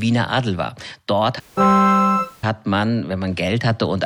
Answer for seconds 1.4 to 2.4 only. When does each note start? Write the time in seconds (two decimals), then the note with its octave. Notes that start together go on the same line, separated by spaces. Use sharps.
1.57 G3 C5 E6